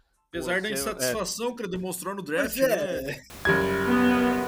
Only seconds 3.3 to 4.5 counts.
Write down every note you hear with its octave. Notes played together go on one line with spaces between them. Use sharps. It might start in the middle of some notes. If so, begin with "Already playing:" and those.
F#1 G3 G#6
B3